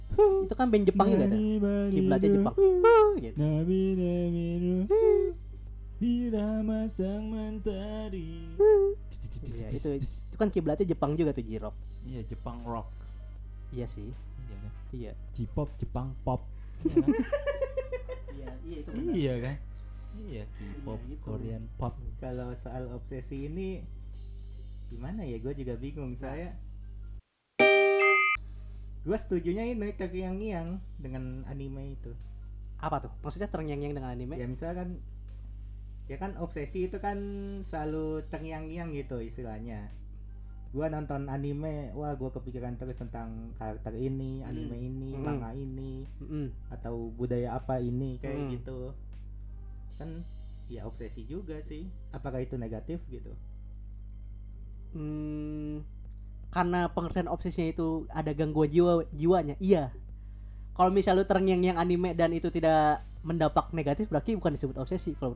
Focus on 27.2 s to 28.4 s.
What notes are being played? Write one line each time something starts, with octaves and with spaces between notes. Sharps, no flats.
G4 D#5 D7
D#6 C7 E7